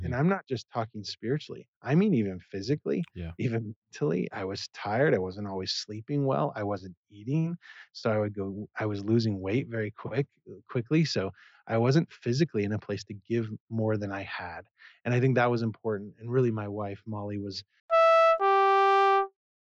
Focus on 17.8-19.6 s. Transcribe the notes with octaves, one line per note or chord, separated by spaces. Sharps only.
E5
G4